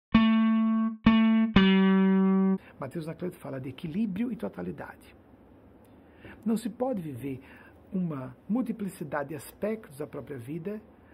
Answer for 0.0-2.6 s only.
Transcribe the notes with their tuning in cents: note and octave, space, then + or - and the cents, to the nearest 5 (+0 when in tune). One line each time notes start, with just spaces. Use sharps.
A3 +20
A3 +20
G3 -40